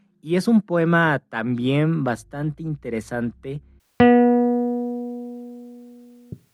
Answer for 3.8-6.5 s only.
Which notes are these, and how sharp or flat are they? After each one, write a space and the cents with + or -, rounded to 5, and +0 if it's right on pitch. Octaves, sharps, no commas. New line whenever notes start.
B3 -35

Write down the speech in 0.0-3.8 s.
Y es un poema también bastante interesante